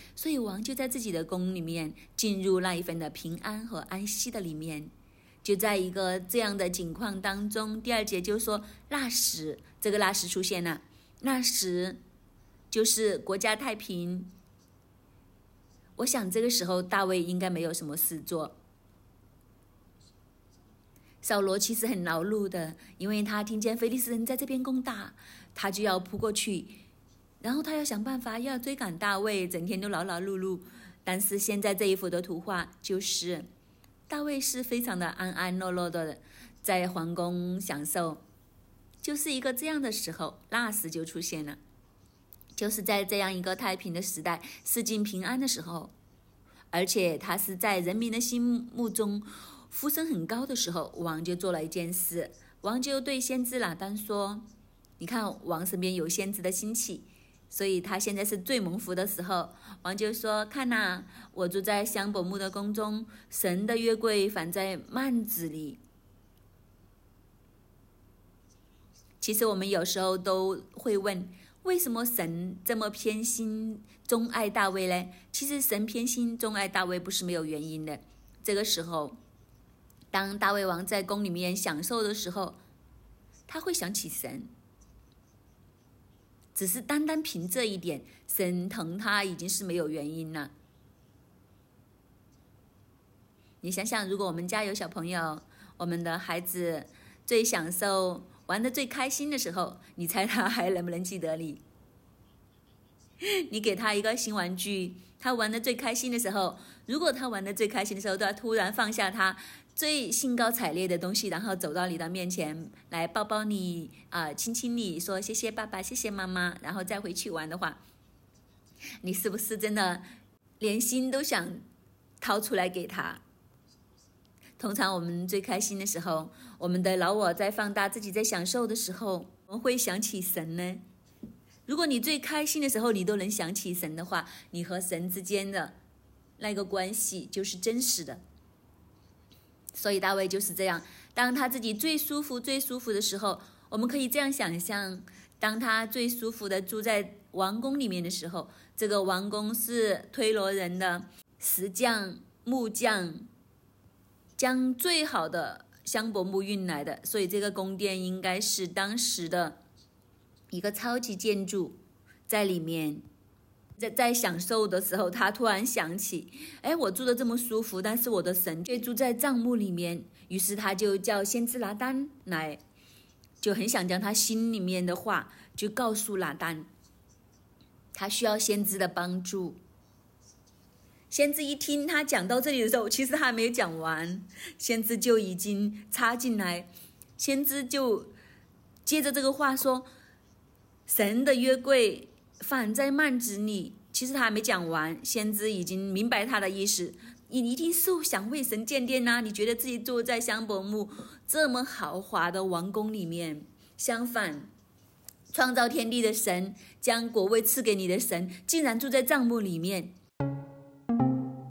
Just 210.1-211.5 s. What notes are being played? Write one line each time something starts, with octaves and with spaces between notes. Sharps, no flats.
C#3 C#4
A#3
C3 C4